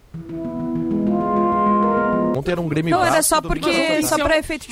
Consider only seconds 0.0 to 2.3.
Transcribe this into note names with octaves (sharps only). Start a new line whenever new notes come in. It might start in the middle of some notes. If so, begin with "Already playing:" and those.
E3
E4
B3
E3
E3
G#3
F4
G#3
F4
G#3
G#3
A#4
B3
F3